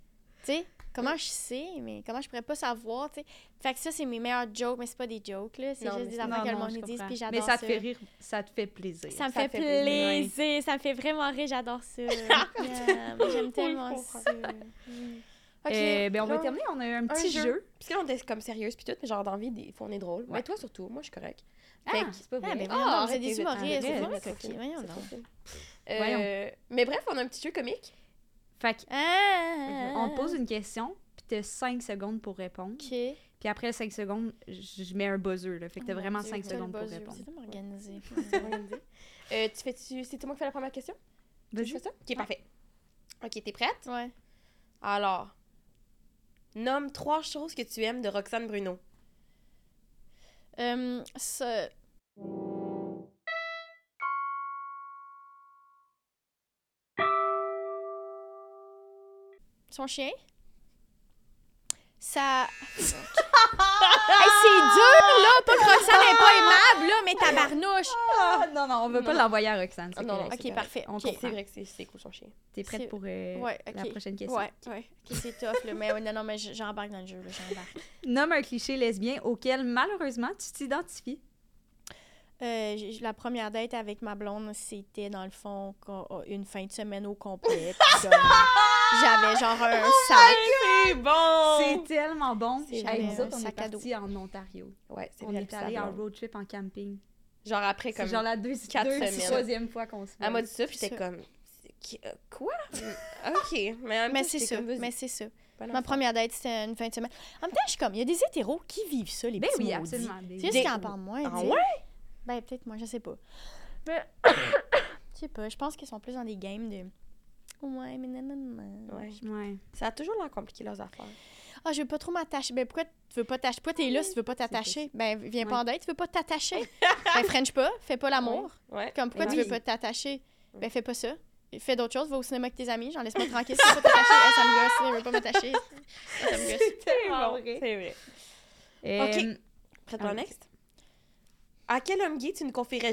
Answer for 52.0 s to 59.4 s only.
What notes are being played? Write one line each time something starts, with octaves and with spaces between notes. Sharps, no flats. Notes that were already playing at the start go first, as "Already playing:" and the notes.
F2 A#2 C#3 E3 F#3 G3
E5
C6 C#6 F6 C#7
G4 E5 D6 E6